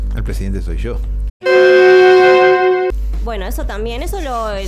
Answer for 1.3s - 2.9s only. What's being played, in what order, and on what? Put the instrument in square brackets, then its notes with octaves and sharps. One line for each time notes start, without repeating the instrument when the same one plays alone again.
[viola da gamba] F#4 [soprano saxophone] C5